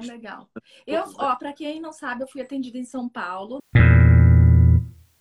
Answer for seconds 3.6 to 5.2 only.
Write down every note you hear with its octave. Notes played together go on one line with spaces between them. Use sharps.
E2 A#2